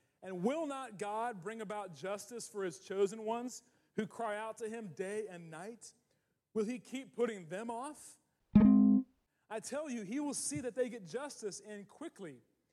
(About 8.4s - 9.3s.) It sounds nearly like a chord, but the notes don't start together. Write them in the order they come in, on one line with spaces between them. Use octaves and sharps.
G#3 A3 C4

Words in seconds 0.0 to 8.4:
And will not God bring about justice for his chosen ones who cry out to him day and night? Will he keep putting them off?